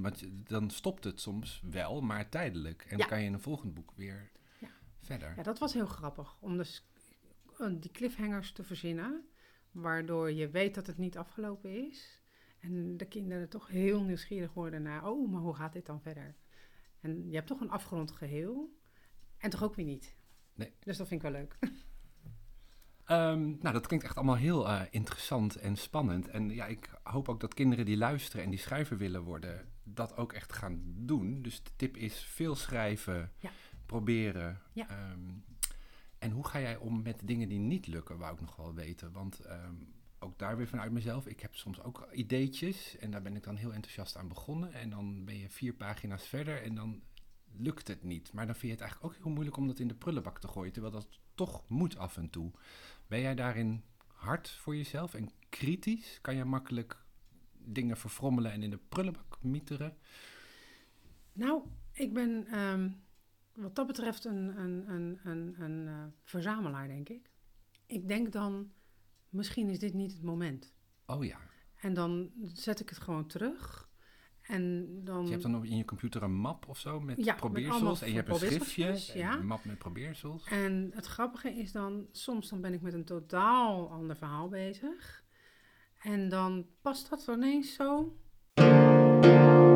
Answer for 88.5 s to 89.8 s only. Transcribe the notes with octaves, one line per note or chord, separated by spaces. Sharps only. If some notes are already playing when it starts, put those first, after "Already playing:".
D3 F3 A#3 F4
D3 F3 A#3 F4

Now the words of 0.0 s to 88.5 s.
Want dan stopt het soms wel, maar tijdelijk. En Ja. dan kan je in een volgend boek weer Ja. verder. Ja, dat was heel grappig. Om dus eh, die cliffhangers te verzinnen. Waardoor je weet dat het niet afgelopen is. En de kinderen toch heel nieuwsgierig worden naar... Oh, maar hoe gaat dit dan verder? En je hebt toch een afgerond geheel. En toch ook weer niet. Nee. Dus dat vind ik wel leuk. Ehm, nou, dat klinkt echt allemaal heel eh, interessant en spannend. En ja, ik hoop ook dat kinderen die luisteren en die schrijver willen worden, dat ook echt gaan doen. Dus de tip is veel schrijven, Ja. proberen. Ja. Ehm, en hoe ga jij om met dingen die niet lukken, wou ik nog wel weten. Want ehm, ook daar weer vanuit mezelf, ik heb soms ook ideetjes en daar ben ik dan heel enthousiast aan begonnen. En dan ben je vier pagina's verder en dan lukt het niet. Maar dan vind je het eigenlijk ook heel moeilijk om dat in de prullenbak te gooien, terwijl dat toch moet af en toe. Ben jij daarin hard voor jezelf en kritisch? Kan je makkelijk dingen verfrommelen en in de prullenbak mieteren? Nou, ik ben ehm, wat dat betreft een, een, een, een, een eh, verzamelaar, denk ik. Ik denk dan, misschien is dit niet het moment. Oh ja. En dan zet ik het gewoon terug. En dan... Je hebt dan in je computer een map of zo met Ja, probeersels en je hebt een schriftje, ja. een map met probeersels. En het grappige is dan, soms dan ben ik met een totaal ander verhaal bezig. En dan past dat ineens zo